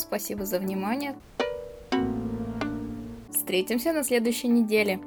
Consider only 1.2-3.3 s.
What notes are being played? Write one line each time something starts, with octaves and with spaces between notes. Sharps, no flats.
A#4 B4 D5
A1 A3 A#3 C4 F#4 B5
D4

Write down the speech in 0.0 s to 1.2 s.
Спасибо за внимание.